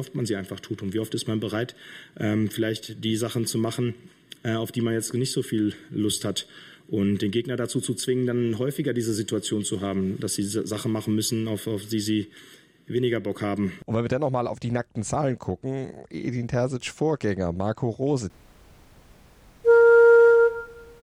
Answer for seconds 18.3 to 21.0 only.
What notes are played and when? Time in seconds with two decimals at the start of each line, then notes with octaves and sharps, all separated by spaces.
19.65 A#4